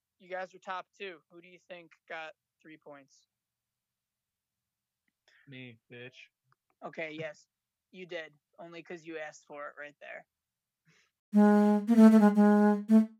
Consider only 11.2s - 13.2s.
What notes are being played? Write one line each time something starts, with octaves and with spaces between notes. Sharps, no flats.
G#3
A#3
A3
A3
G#3
G#3
A3